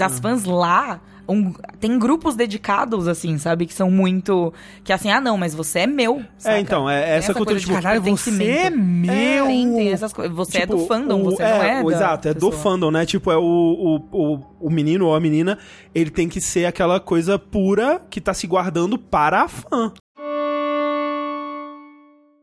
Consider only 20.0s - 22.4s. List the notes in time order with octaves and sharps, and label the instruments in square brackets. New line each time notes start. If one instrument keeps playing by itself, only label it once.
[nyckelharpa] D4 C#6